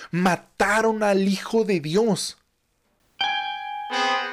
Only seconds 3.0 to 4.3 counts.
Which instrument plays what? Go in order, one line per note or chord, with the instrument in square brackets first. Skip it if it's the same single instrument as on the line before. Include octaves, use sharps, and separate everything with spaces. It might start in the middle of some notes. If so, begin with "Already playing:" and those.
[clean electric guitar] G5 G#5
[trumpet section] B3 C4 G#4